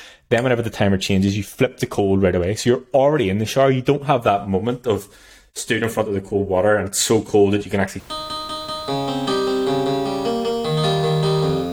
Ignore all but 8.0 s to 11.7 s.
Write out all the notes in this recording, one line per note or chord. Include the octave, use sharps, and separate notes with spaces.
D#4
D#4
D#4
D#4
C#3
C4
G3 D#4 G4
C4
C#3
C#3
G3
A#3
A#3
D#3
D#4
G3 F4
D#3
G3 D#4
F2